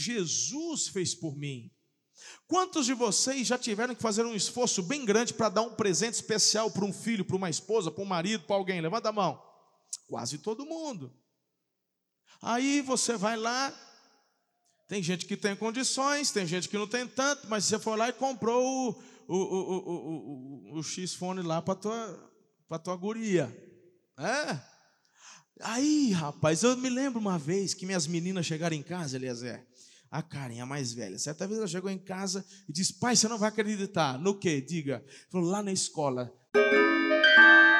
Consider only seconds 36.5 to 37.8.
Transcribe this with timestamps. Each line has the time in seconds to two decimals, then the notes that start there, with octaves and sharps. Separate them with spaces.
36.54 G#4 C#5 D#5 G6 D7
36.72 C#4 E4 D#6 A6 C#7
37.10 D#5
37.24 F#6 G6 A#6 B6
37.37 E4 F5 A5 D6 G#6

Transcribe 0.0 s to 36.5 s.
Jesus fez por mim. Quantos de vocês já tiveram que fazer um esforço bem grande para dar um presente especial para um filho, para uma esposa, para um marido, para alguém? Levanta a mão. Quase todo mundo. Aí você vai lá, tem gente que tem condições, tem gente que não tem tanto, mas você foi lá e comprou o o, o, o, o, X-Fone lá para tua, para tua guria. É? Aí, rapaz, eu me lembro uma vez que minhas meninas chegaram em casa, Eliezer. A Karen, a mais velha. Certa vez ela chegou em casa e disse: Pai, você não vai acreditar. No quê? Diga. Falou, lá na escola.